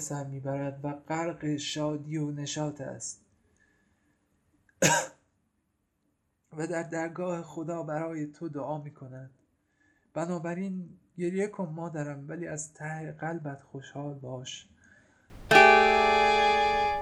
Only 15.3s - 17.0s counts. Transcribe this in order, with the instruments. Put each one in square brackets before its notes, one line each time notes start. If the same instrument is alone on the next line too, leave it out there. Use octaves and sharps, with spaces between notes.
[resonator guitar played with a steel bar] A3 G4 [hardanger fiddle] G#4 D5